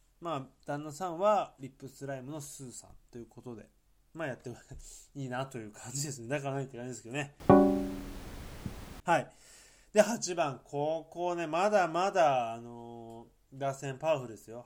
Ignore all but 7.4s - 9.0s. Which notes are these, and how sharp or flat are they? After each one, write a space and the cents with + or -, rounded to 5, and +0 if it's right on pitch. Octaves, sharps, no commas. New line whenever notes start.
G3 +10 C#4 +25 F#4 +0